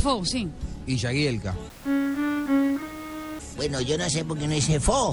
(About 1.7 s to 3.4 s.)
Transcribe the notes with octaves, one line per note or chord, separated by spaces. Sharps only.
C#4
D4
C#4
D#4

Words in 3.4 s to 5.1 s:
Bueno, yo no sé por qué no dice Fo,